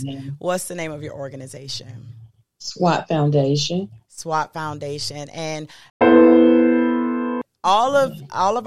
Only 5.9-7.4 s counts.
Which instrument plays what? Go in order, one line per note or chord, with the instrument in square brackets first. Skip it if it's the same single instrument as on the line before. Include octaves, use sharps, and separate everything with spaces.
[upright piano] B3 E4 A4 C5